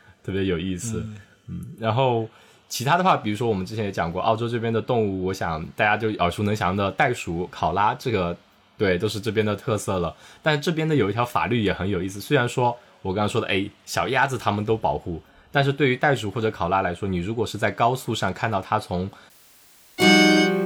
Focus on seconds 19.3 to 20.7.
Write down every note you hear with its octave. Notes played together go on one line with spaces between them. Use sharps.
F3 G3 D#4 F#4 F#5 G6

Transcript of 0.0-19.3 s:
特别有意思，嗯，然后。其他的话，比如说我们之前也讲过，澳洲这边的动物，我想大家就耳熟能详的袋鼠、考拉，这个对都是这边的特色了。但是这边的有一条法律也很有意思，虽然说我刚刚说的，哎，小鸭子他们都保护，但是对于袋鼠或者考拉来说，你如果是在高速上看到它从